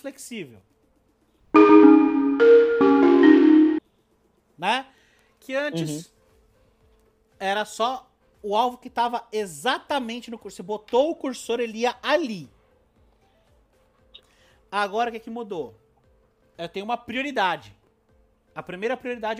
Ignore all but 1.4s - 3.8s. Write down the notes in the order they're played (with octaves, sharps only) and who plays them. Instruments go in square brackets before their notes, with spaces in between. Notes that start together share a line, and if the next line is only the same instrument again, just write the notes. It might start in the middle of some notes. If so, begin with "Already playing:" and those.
[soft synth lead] D#4 [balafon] G#4
[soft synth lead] D#4
C#4
[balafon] A#4
[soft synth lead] C#4 [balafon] G4
[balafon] F4
D#4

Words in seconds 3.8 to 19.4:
Né? Que antes era só o alvo que estava exatamente no cursor. Você botou o cursor, ele ia ali. Agora o que, que mudou? Eu tenho uma prioridade. A primeira prioridade